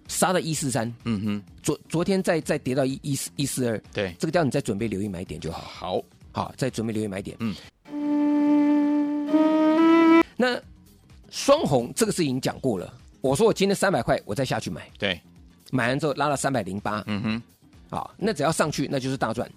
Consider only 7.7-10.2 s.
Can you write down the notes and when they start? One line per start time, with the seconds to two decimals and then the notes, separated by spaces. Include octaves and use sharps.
7.90 D4
9.30 D#4
9.77 E4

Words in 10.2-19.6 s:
那双红这个事情讲过了，我说我今天三百块，我再下去买，对。买完之后拉到三百零八，嗯哼，好，那只要上去那就是大赚。